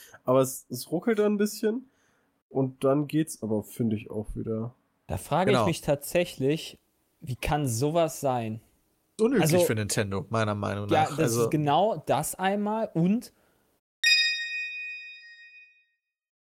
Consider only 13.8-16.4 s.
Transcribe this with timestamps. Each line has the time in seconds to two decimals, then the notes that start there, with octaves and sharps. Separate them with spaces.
14.04 A#6 D#7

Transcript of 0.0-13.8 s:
Aber es, es ruckelt dann ein bisschen. Und dann geht's aber, finde ich, auch wieder. Da frage Genau. ich mich tatsächlich, wie kann sowas sein? unüblich also- für Nintendo, meiner Meinung Ja, nach. das also, ist genau das einmal und